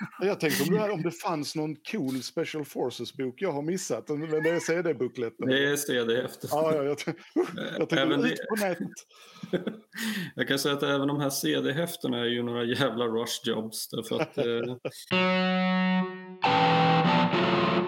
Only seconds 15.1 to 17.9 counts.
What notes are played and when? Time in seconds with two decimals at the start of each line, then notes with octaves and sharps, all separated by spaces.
15.12 F#3
16.44 E3 C#4 B4 G5 A5
17.04 F3 B3 D5 A5
17.33 F#3 A3 F4